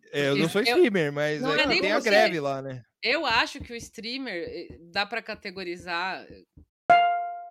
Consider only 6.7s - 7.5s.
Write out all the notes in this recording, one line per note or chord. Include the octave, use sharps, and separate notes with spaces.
F5